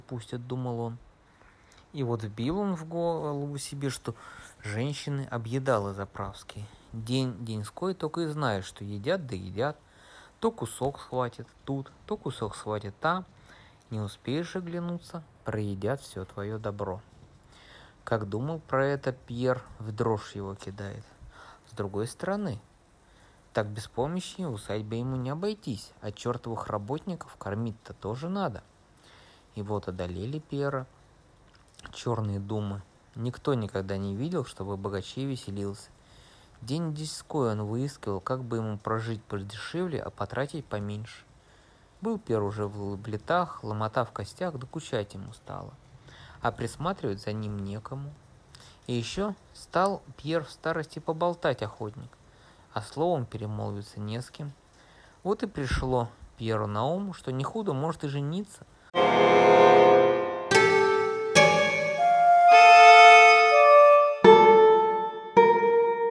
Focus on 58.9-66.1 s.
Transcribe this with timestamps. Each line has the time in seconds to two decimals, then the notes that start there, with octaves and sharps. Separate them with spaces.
58.95 E2 G#2 C3 F3
60.51 G4 A4
61.35 C#5 D5 G#5
61.98 F5
62.50 A4 D#6
63.51 D5
64.24 A4
65.37 A#4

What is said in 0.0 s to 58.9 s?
пустят, думал он. И вот вбил он в голову себе, что женщины объедалы заправские. День деньской только и знают, что едят да едят. То кусок схватит тут, то кусок схватит там. Не успеешь оглянуться, проедят все твое добро. Как думал про это Пьер, в дрожь его кидает. С другой стороны, так без помощи усадьбы ему не обойтись, а чертовых работников кормить-то тоже надо. И вот одолели Пьера черные думы. Никто никогда не видел, чтобы богачей веселился. День десятой он выискивал, как бы ему прожить подешевле, а потратить поменьше. Был Пьер уже в летах, ломота в костях, докучать ему стало. А присматривать за ним некому. И еще стал Пьер в старости поболтать охотник а словом перемолвиться не с кем. Вот и пришло Пьеру на ум, что не худо может и жениться.